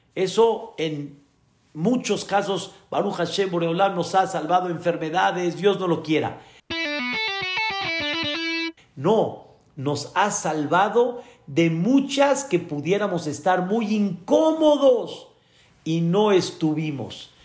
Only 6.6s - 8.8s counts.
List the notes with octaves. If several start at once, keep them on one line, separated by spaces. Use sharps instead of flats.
E4
D4
B3
A4
G4
F#4
A4
G4
F#4
E4
D4
E4
D4
E4